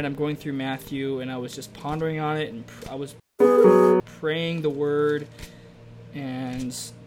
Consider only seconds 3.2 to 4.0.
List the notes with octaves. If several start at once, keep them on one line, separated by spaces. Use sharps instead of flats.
B3 G#4
A#4
F#3 G#4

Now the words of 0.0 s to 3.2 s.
I'm going through Matthew, and I was just pondering on it, and pr- I was